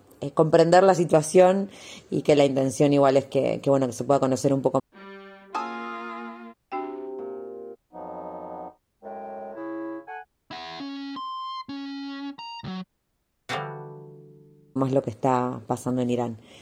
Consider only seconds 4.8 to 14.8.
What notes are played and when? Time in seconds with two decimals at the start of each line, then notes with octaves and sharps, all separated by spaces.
4.95 G3
5.55 C#3 F#3 A#3 F4 G#5 A5 D#6 E6
6.72 C3 D4 F#4 G5
7.19 A#2
7.93 F2 F3 F#3 B3 D#4
9.03 F#2 A2 G#3 G5
9.55 C#3 E4
10.07 A4 F#5 G#5
10.51 E4 F#5
10.80 C#4
11.16 C6
11.69 C#4
12.39 A#5
12.64 C#2 F#3
13.49 D3 E3 F3 G3 D4 F#4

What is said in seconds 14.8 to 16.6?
más lo que está pasando en Irán.